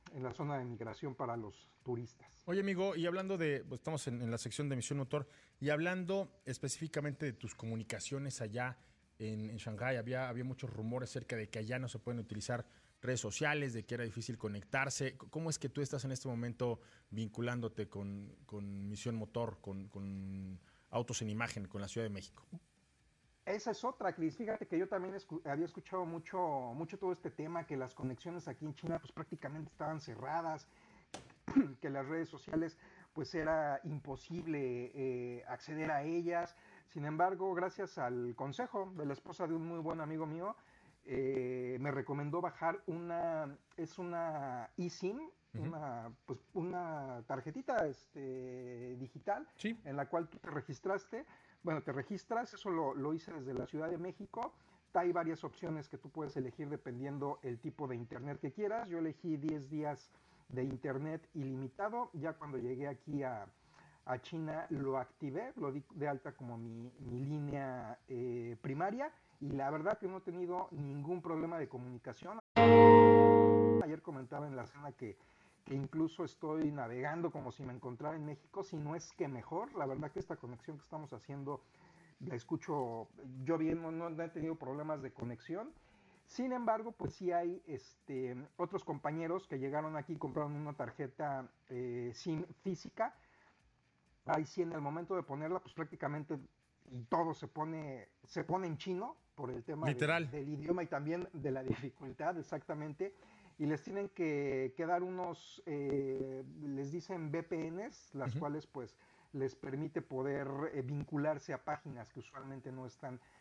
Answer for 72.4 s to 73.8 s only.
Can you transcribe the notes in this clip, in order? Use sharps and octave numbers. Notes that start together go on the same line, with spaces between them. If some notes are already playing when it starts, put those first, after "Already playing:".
G#2 A#3